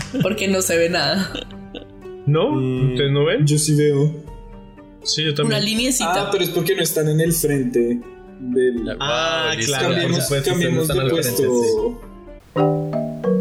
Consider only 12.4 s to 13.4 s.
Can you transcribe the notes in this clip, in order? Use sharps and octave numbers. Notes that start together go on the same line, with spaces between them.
D#3 D4 G4 D5 F#5 G5
A#3 D#5 E5
F#3 A#4 B4